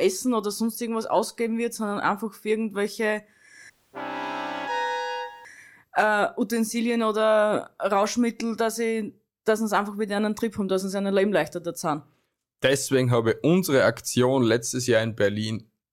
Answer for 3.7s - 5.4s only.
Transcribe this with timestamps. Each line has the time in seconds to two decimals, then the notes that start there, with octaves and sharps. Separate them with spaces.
3.94 C3 G3 C#4 D4 E4
4.67 B4 G#5 A#5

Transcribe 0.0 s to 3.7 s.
Essen oder sonst irgendwas ausgegeben wird, sondern einfach für irgendwelche